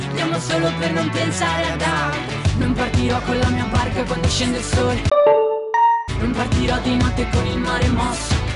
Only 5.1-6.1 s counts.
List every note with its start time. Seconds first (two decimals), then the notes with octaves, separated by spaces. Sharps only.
5.12 D5
5.27 A4
5.74 A#5